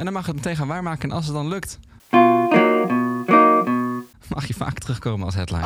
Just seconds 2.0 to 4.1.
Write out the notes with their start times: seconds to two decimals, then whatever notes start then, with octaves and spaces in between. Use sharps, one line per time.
2.13 B2 F4
2.51 F#3 A#3 D#4
2.90 B2
3.28 F#3 A#3 D#4
3.67 B2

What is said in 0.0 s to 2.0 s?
En dan mag het meteen gaan waarmaken. En als het dan lukt,